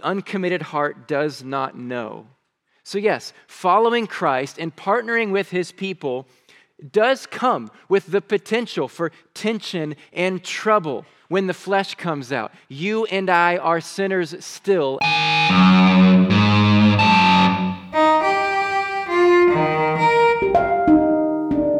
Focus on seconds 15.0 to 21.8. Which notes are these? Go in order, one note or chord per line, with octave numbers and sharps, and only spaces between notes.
D#3 G#5
F#2
G#2
F#2 A5
D#4
G4
F4
D#3
A#4
G4
F5
D#4
D4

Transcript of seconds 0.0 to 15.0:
uncommitted heart does not know. So, yes, following Christ and partnering with his people does come with the potential for tension and trouble when the flesh comes out. You and I are sinners still,